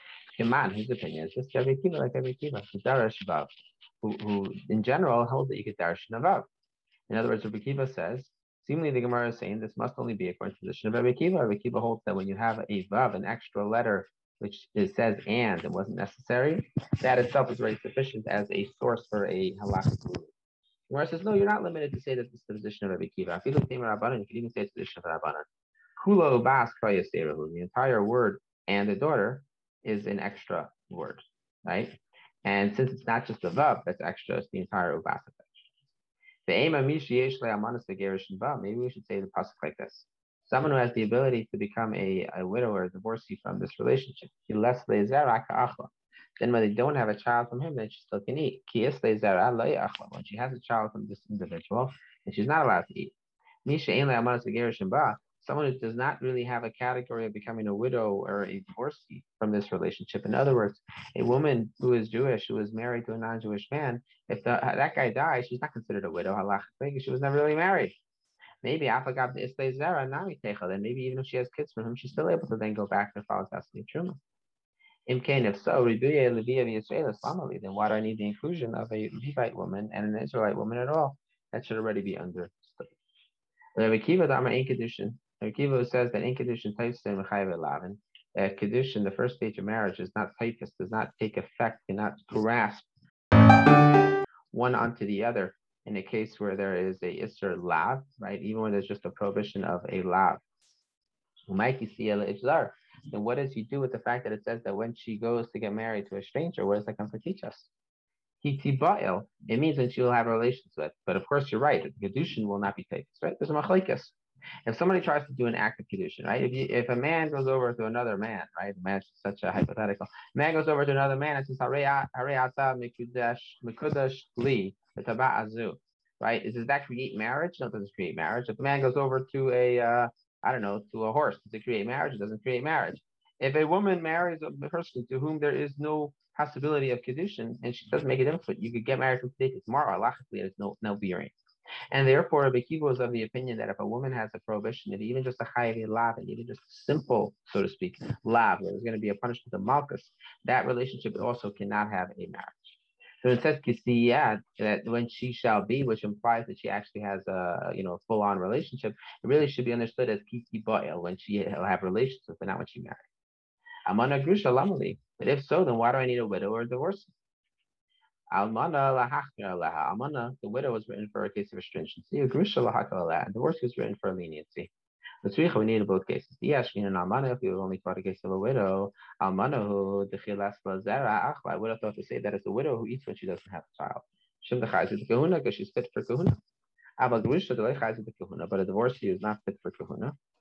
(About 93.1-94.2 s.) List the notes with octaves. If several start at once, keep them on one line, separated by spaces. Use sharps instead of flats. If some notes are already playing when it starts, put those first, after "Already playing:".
A1
G5
D3
G4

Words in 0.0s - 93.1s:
Kiman, his opinion is just every kiva like every kiva. Darash vav, who, who in general holds that you could darash navav. In other words, Rabbi Kiva says, seemingly the Gemara is saying this must only be according to the position of Rabbi Kiva. Rabbi Kiva holds that when you have a vav, an extra letter which it says and it wasn't necessary, that itself is very sufficient as a source for a halachic ruling. Gemara says, no, you're not limited to say that this is the position of Rabbi Kiva. If you look at Rabbanan, you can even say it's the position of Rabbanan. Kulo bas The entire word and the daughter is an extra word, right? And since it's not just the vav that's extra, it's the entire ubas The aim of Maybe we should say the pasuk like this someone who has the ability to become a, a widow or a divorcee from this relationship. Then when they don't have a child from him, then she still can eat. When she has a child from this individual, and she's not allowed to eat. Someone who does not really have a category of becoming a widow or a divorcee from this relationship. In other words, a woman who is Jewish, who is married to a non-Jewish man, if the, that guy dies, she's not considered a widow. She was never really married. Maybe Afagab Isle Zera Nami Techa, then maybe even if she has kids from him, she's still able to then go back to follow Tasli Truma. Imkain, if so, Ribuya Levia Yisrael family, then why do I need the inclusion of a Levite woman and an Israelite woman at all? That should already be understood. Rabbi Kiva Dama in Kedushin. Rabbi Kiva says that in Kedushin types in Mechayev Lavin, that the first stage of marriage, is not typist, does not take effect, cannot grasp